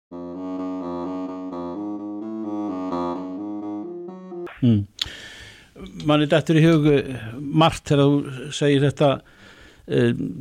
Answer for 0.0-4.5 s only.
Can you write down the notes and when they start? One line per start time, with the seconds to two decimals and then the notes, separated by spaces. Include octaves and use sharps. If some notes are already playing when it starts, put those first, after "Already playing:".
0.11 F2
0.34 F#2
0.58 F#2
0.81 F2
1.04 F#2
1.28 F#2
1.51 F2
1.75 G#2
1.98 G#2
2.21 A2
2.44 G#2
2.69 F#2
2.91 F2
3.15 F#2
3.38 G#2
3.61 G#2
3.84 F3
4.08 F#3
4.31 F3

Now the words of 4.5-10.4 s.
Mm. Man er dættur í hug eh, margt þegar þú segir þetta uh,